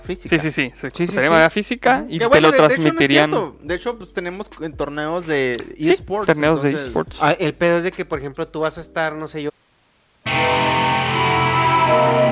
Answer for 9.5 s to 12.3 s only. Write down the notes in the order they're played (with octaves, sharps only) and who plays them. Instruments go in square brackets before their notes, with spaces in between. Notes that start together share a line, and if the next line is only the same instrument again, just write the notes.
[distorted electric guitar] C3 A3 [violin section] D#4 B4
[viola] E4 [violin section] F#4 A#5
[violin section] A#3 C4 F#4 [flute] D#5